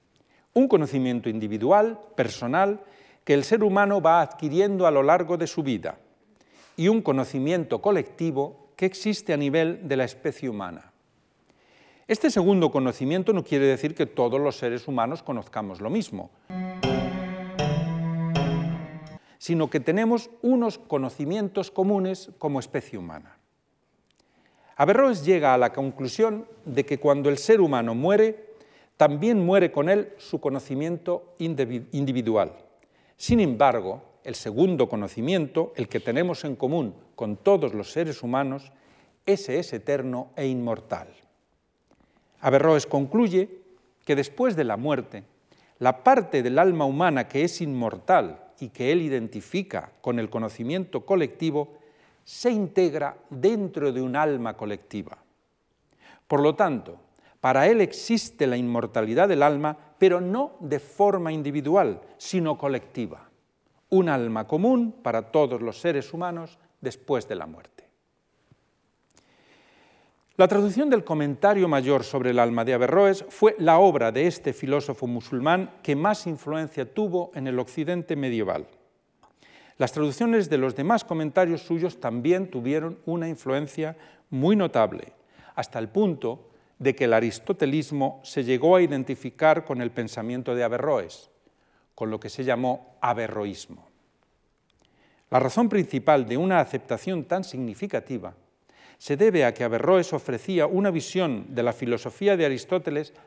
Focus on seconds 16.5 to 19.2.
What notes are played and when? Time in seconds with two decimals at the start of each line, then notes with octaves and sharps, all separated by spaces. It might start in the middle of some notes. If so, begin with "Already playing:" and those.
Already playing: F#3
16.83 C3 F#3
17.59 D3 E3
18.36 C#3
18.72 D#3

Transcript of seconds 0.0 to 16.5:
Un conocimiento individual, personal, que el ser humano va adquiriendo a lo largo de su vida, y un conocimiento colectivo que existe a nivel de la especie humana. Este segundo conocimiento no quiere decir que todos los seres humanos conozcamos lo mismo,